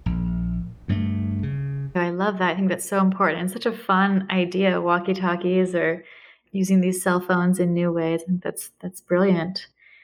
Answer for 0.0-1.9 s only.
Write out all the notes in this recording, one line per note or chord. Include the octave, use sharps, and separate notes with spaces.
A#1
D2 G2 G3 A3
C#3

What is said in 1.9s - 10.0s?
I love that. I think that's so important and such a fun idea. Walkie talkies or using these cell phones in new ways. I think that's that's brilliant.